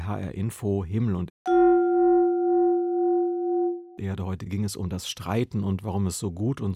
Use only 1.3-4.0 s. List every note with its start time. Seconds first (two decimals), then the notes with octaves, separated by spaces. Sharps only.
1.46 F4 F#5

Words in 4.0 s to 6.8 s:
Erde. Heute ging es um das Streiten und warum es so gut und